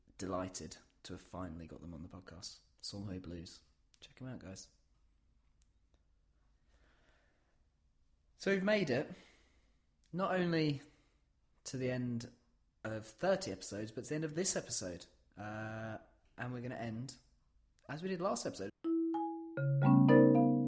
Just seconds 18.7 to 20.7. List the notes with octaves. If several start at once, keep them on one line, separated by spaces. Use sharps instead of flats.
E4
G#5
C#3
C#3 G3 A3 B3 C#4
B3 D#4 A#4 C5 D5 A6
B3 F5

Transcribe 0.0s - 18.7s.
delighted to have finally got them on the podcast. Songhoy Blues. Check them out, guys. So we've made it not only to the end of 30 episodes, but to the end of this episode. Uh, and we're going to end as we did last episode